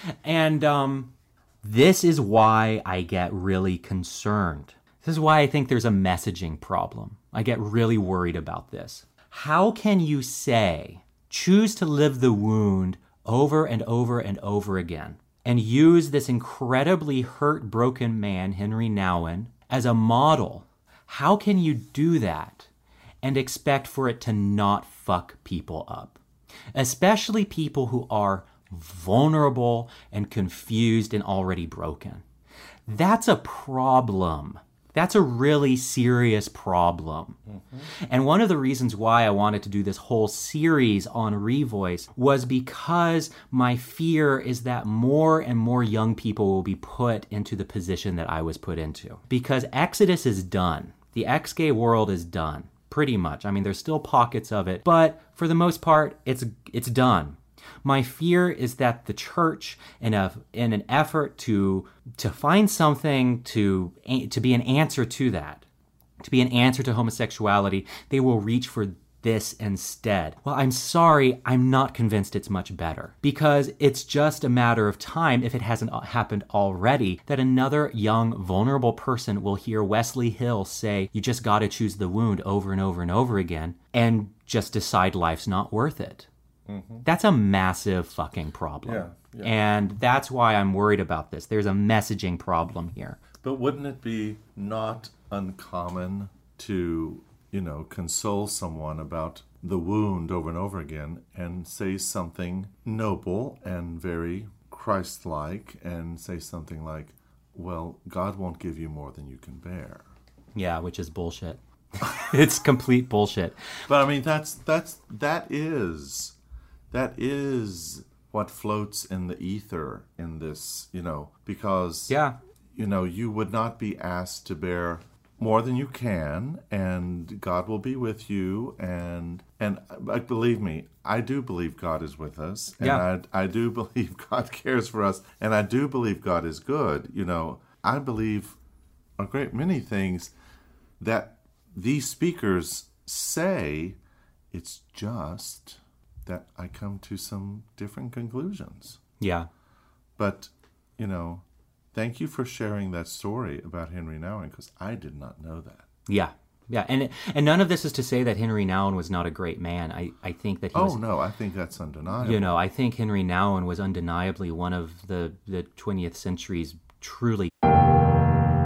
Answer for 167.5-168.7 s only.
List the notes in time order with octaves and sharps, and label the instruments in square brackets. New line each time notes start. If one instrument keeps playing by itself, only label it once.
[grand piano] F1 D#2 D#3 G5